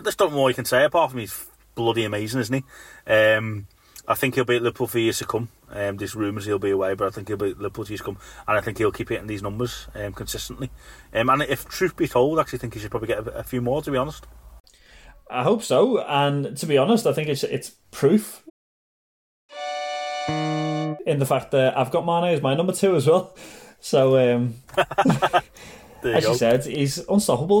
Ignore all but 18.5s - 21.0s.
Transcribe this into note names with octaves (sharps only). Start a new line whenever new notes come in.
D5 F#5
D#3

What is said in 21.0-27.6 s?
in the fact that I've got Mane as my number two as well. So um, as you you said, he's unstoppable